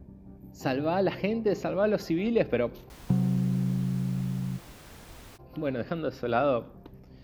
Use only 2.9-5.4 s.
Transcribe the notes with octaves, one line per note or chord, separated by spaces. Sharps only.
C3 F#3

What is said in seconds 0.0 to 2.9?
salva a la gente, salva a los civiles, pero